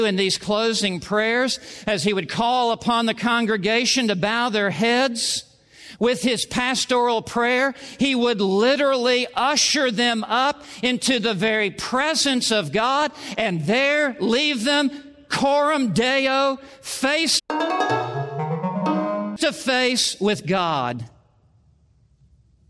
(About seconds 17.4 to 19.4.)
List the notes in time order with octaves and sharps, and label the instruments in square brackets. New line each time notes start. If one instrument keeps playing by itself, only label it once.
[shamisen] D#4
E4
F#4
G#4
[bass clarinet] B2 [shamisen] F#4 A4
[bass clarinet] C#3
D#3
E3
F#3
G#3
F#3
[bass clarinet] G#3 [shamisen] D#4 F#4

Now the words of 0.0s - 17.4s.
in these closing prayers as he would call upon the congregation to bow their heads with his pastoral prayer, he would literally usher them up into the very presence of God and there leave them coram deo, face